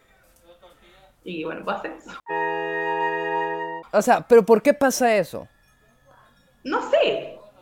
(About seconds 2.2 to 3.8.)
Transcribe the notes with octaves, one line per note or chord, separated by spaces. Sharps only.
E3 G#4 G#5 A#5